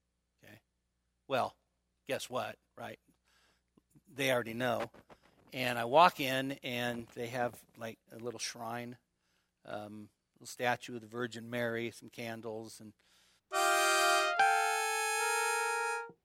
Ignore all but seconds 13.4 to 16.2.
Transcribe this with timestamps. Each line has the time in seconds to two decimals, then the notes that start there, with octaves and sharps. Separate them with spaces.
13.54 F4 G4 D#5 F5 G5
14.39 A4 G5 G#5
15.20 A#4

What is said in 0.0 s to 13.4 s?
Okay. Well, guess what, right? They already know. And I walk in, and they have like a little shrine, um, little statue of the Virgin Mary, some candles, and